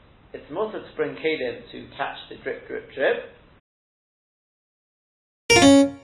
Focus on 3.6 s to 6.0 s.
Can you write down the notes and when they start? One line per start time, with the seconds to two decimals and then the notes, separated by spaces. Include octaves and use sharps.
5.50 A#4
5.56 F4
5.62 C#4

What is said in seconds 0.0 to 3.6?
it's mutter to bring Kelim to catch the drip, drip, drip,